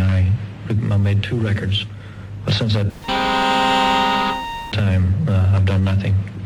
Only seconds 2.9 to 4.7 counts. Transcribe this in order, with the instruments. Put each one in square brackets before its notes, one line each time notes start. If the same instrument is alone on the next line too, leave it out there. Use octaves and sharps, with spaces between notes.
[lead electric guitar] G3 G#3 [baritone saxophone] C4 [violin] A#5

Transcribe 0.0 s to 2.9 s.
I, I made two records. But since that